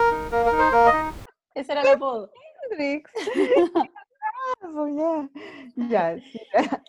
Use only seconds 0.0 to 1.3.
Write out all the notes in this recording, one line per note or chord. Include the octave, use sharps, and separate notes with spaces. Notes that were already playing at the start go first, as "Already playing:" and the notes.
Already playing: A#4
D#4
A#3 A#4
A#4
D#4
C5
A#3 A#4
D#5
D#4